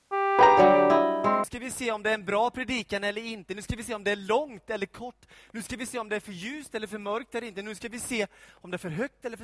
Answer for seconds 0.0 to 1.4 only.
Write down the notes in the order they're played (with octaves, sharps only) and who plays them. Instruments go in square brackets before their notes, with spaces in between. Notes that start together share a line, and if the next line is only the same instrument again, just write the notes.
[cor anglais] G4
[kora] G#4 [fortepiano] B4 G5 A#5
[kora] D3 F#3 G3
E4 D#5
[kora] G#3 [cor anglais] C4